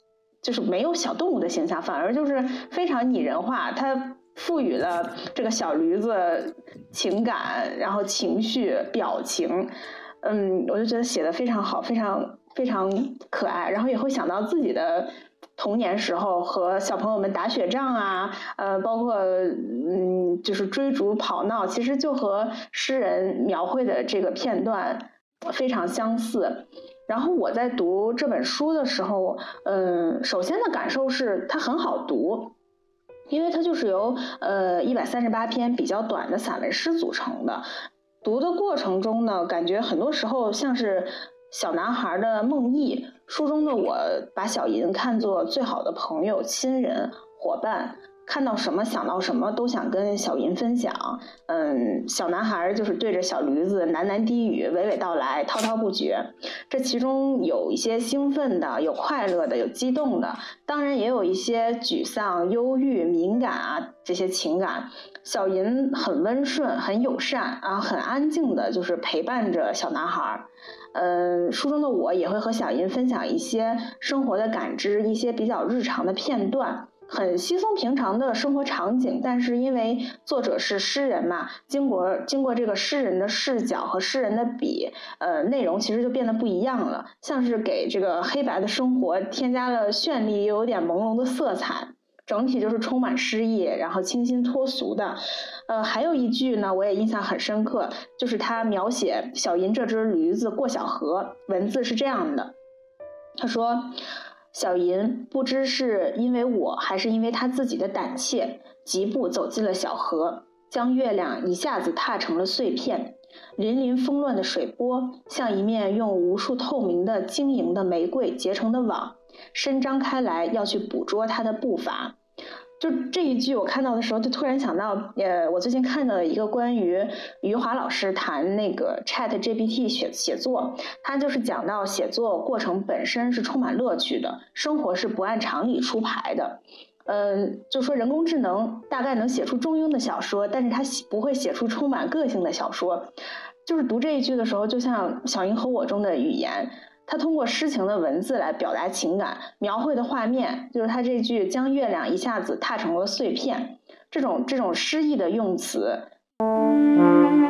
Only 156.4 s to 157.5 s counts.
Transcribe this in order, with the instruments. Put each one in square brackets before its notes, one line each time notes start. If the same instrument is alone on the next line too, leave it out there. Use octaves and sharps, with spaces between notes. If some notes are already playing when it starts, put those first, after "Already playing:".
Already playing: [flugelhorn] A3
[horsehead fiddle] D4
[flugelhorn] F3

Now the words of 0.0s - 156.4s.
就是没有小动物的形象，反而就是非常拟人化，它赋予了这个小驴子情感，然后情绪、表情。嗯，我就觉得写的非常好，非常非常可爱，然后也会想到自己的童年时候和小朋友们打雪仗啊，呃，包括嗯，就是追逐跑闹，其实就和诗人描绘的这个片段非常相似。然后我在读这本书的时候，嗯，首先的感受是它很好读，因为它就是由呃一百三十八篇比较短的散文诗组成的。读的过程中呢，感觉很多时候像是小男孩的梦呓。书中的我把小银看作最好的朋友、亲人、伙伴。看到什么想到什么都想跟小银分享，嗯，小男孩就是对着小驴子喃喃低语，娓娓道来，滔滔不绝。这其中有一些兴奋的，有快乐的，有激动的，当然也有一些沮丧、忧郁、敏感啊这些情感。小银很温顺，很友善啊，很安静的，就是陪伴着小男孩。嗯，书中的我也会和小银分享一些生活的感知，一些比较日常的片段。很稀松平常的生活场景，但是因为作者是诗人嘛，经过经过这个诗人的视角和诗人的笔，呃，内容其实就变得不一样了，像是给这个黑白的生活添加了绚丽又有点朦胧的色彩，整体就是充满诗意，然后清新脱俗的。呃，还有一句呢，我也印象很深刻，就是他描写小银这只驴子过小河，文字是这样的，他说。小银不知是因为我还是因为他自己的胆怯，疾步走进了小河，将月亮一下子踏成了碎片。粼粼风乱的水波，像一面用无数透明的晶莹的玫瑰结成的网，伸张开来要去捕捉它的步伐。就这一句，我看到的时候就突然想到，呃，我最近看到了一个关于 余华老师谈那个 Chat GPT 写写作，他就是讲到写作过程本身是充满乐趣的，生活是不按常理出牌的，嗯，就说人工智能大概能写出中庸的小说，但是他不会写出充满个性的小说，就是读这一句的时候，就像小英和我中的语言。他通过诗情的文字来表达情感，描绘的画面就是他这句“将月亮一下子踏成了碎片”这种这种诗意的用词，